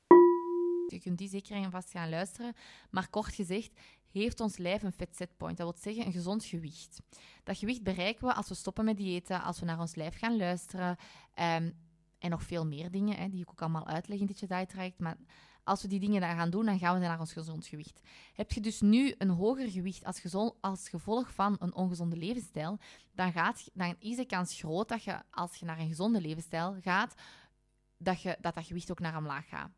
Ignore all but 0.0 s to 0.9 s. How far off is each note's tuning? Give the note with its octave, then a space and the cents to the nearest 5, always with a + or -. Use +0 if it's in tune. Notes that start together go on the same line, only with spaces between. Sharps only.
F4 +0